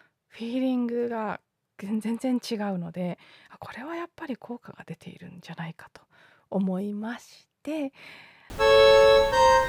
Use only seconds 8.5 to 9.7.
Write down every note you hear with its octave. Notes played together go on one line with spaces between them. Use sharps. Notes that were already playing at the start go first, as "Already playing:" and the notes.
A4 C#5 E6
C5 A#5 G6